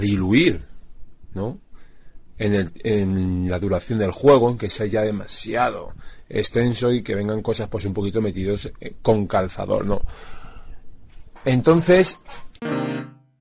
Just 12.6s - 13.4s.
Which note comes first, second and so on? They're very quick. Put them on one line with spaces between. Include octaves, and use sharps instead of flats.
A#3 D#3 D4 C3